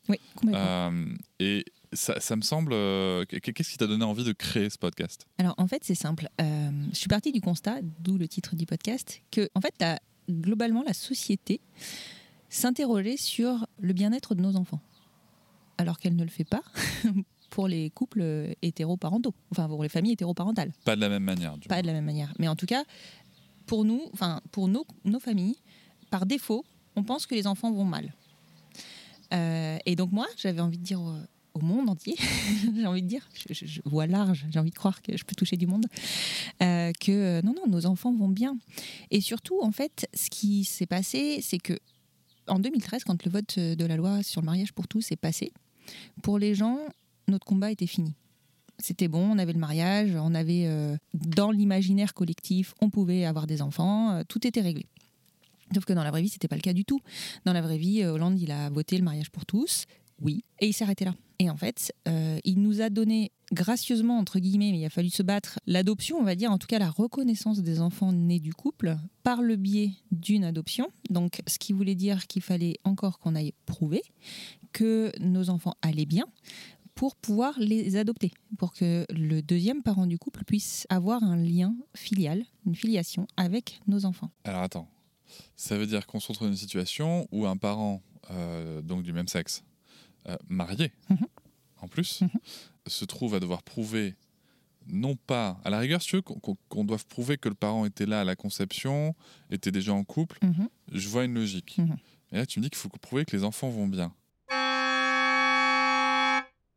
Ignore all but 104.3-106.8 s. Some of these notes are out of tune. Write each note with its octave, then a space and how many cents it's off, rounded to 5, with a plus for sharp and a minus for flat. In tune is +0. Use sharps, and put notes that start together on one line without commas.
C4 +0 G#5 +25 C#6 +25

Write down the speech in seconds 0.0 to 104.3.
oui, complètement. Euh, et ça, ça me semble. euh, Qu'est-ce qui t'a donné envie de créer ce podcast? Alors en fait, c'est simple. Je suis partie du constat, d'où le titre du podcast, que en fait, la- globalement, la société s'interrogeait sur le bien-être de nos enfants, alors qu'elle ne le fait pas pour les couples hétéroparentaux, enfin pour les familles hétéroparentales. Pas de la même manière. Du Pas de la même manière. Mais en tout cas, pour nous, enfin pour nos, nos familles, par défaut, on pense que les enfants vont mal. Euh, et donc moi, j'avais envie de dire au, au monde entier, j'ai envie de dire, je, je- je vois large, j'ai envie de croire que je peux toucher du monde, euh, que euh, non, non, nos enfants vont bien. Et surtout, en fait, ce qui s'est passé, c'est que en 2013, quand le vote de la loi sur le mariage pour tous est passé, pour les gens, notre combat était fini. C'était bon, on avait le mariage, on avait euh, dans l'imaginaire collectif, on pouvait avoir des enfants, euh, tout était réglé. Sauf que dans la vraie vie, c'était pas le cas du tout. Dans la vraie vie, euh, Hollande, il a voté le mariage pour tous, oui, et il s'est arrêté là. Et en fait, il nous a donné gracieusement, entre guillemets, mais il a fallu se battre, l'adoption, on va dire, en tout cas la reconnaissance des enfants nés du couple par le biais d'une adoption. Donc, ce qui voulait dire qu'il fallait encore qu'on aille prouver que nos enfants allaient bien pour pouvoir les adopter, pour que le deuxième parent du couple puisse avoir un lien filial, une filiation avec nos enfants. Alors attends. Ça veut dire qu'on se retrouve dans une situation où un parent euh, donc du même sexe, euh, marié Mhm. en plus, Mhm. se trouve à devoir prouver, non pas, à la rigueur, si tu veux, qu'on doive prouver que le parent était là à la conception, était déjà en couple, Mhm. je vois une logique. Et là, tu me dis qu'il faut prouver que les enfants vont bien.